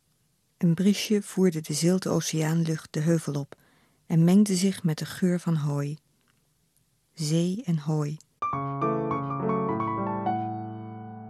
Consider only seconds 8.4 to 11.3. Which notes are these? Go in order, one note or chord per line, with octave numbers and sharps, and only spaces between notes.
D6
C#3 C#6
E3 A3 D6
C#3 C#6
D6
F#3 A3
C#6
A2 B5
C#6
B5
G3
A5
A2 F#5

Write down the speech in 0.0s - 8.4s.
Een briesje voerde de zilte oceaanlucht de heuvel op en mengde zich met de geur van hooi. Zee en hooi,